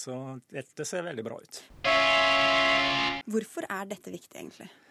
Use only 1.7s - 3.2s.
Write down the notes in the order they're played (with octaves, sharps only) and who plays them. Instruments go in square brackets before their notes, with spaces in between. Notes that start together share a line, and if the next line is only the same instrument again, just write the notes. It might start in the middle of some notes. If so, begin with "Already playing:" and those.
[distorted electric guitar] C#4 F4 [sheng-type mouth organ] C#5 E5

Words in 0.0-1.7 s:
Så dette ser veldig bra ut.